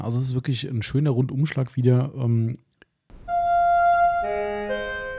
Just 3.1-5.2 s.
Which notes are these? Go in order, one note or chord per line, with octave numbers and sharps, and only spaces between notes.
F5
G#3
C5